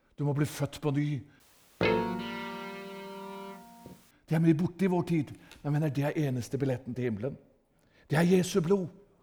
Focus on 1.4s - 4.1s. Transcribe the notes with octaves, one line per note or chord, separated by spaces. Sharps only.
A1 F3 F#3 A#3 G#4 A4
G3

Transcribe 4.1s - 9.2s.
Det er mye borte i vår tid, men mener, det er eneste billetten til himmelen. Det er Jesu blod.